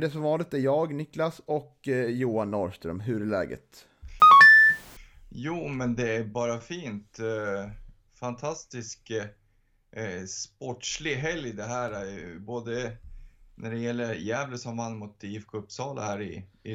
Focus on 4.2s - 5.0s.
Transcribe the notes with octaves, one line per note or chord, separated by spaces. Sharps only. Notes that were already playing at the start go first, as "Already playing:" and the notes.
D#6
C#6
A6